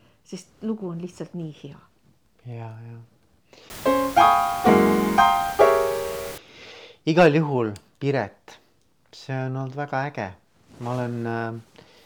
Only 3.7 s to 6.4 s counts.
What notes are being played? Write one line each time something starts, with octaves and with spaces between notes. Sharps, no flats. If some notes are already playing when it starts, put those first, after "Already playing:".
C#4 C5
F5 G5 G#5 B5 C#6 D#6
F#2 E3 G#3 A#3 F#4
F5 G5 A#5 C6 D#6 G6
G4 G#4 A#4 C#5 E5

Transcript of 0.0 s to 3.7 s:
sest lugu on lihtsalt nii hea. ja, ja